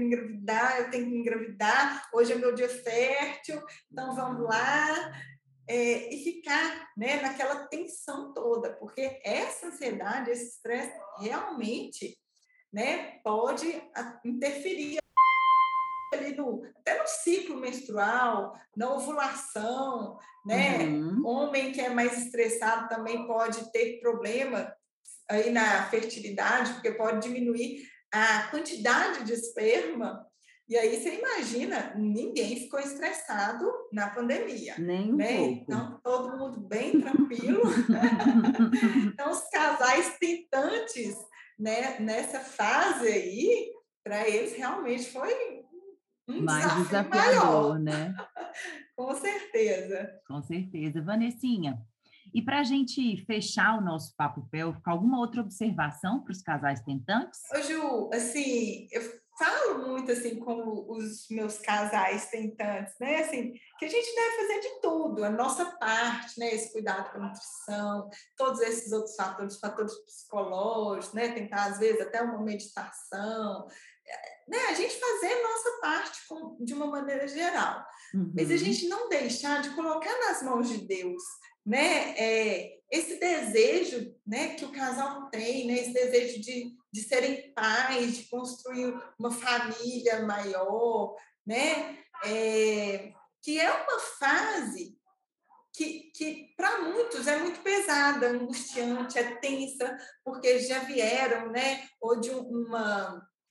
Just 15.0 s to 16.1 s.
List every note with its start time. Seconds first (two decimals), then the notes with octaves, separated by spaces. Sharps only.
15.17 C6
15.39 C6